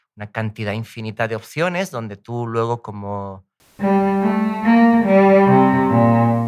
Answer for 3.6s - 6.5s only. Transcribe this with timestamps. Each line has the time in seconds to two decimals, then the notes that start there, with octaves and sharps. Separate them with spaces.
3.80 G3
4.22 A3
4.65 A#3
5.06 G3
5.48 C3
5.90 A#2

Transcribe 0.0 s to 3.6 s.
una cantidad infinita de opciones donde tú luego como